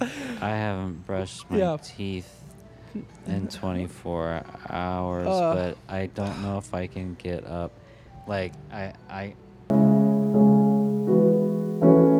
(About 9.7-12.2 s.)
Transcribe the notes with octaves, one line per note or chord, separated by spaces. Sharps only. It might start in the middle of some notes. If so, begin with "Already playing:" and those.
Already playing: C#3 G#3 C#4 E4
C#3 G#3 C#4
E3 G#3 B3 F#4
E3 A3 C#4 F#4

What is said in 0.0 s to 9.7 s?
haven't brushed my Yeah. teeth in 24 hours, Uh. but I don't know if I can get up. Like I, I,